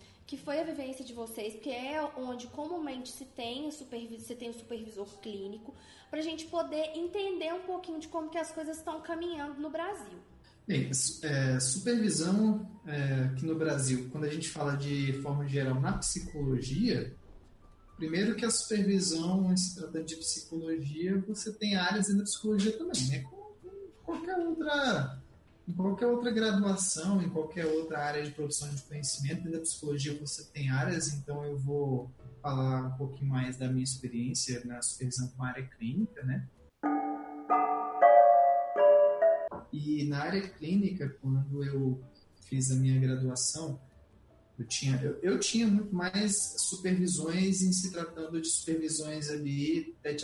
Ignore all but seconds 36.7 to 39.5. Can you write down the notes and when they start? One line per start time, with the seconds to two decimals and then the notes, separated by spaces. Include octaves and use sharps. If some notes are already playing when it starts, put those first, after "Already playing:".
36.83 D4 A4 G5
37.49 D4 A4 F#5 G5 A#5 D6
38.01 C#5 D5 F5 G#5 C#6 D6
38.76 G#4 D5 B5
39.22 E5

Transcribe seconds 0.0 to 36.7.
que foi a vivência de vocês, porque é onde comumente se tem, se tem o supervisor clínico, para a gente poder entender um pouquinho de como que as coisas estão caminhando no Brasil. Bem, é, supervisão é, aqui no Brasil, quando a gente fala de forma geral na psicologia, primeiro que a supervisão, se tratando de psicologia, você tem áreas da psicologia também, né? Como qualquer outra em qualquer outra graduação, em qualquer outra área de produção de conhecimento, dentro da psicologia você tem áreas, então eu vou falar um pouquinho mais da minha experiência na supervisão com a área clínica, né?